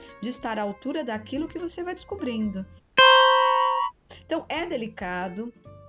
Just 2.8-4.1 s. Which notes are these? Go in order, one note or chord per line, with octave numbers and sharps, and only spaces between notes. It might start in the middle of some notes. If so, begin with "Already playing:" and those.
C5 A#5 B5 C#6